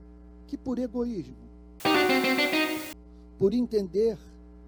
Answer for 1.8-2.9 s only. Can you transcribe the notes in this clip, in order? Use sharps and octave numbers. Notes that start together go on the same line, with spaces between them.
D#4 G4
D4 F#4
C4
C4
D4
D#4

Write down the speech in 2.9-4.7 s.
por entender